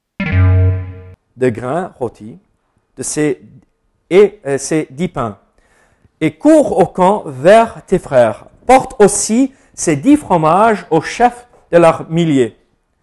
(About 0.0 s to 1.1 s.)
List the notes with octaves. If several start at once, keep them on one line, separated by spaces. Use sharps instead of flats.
G3
D#3
F#2